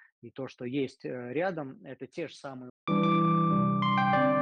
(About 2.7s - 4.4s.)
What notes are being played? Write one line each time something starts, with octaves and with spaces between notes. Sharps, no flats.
E3 G3 D4 D6
D6
C3 G3 D4
C6
G5
D3 C4 D5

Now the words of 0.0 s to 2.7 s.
и то, что есть э, рядом, это те же самые